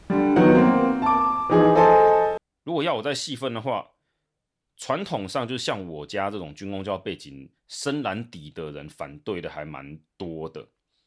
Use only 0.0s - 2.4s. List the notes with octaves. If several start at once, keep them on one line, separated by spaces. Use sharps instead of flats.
D3 G3
D#3 F#3 B3 F#5
A#3 C4
A5 D6
E3 F3 D#4 G#4
A4 C5 D#5 G#5 A5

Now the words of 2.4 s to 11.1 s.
如果要我再细分的话，传统上就是像我家这种军工教背景深蓝底的人，反对的还蛮多的。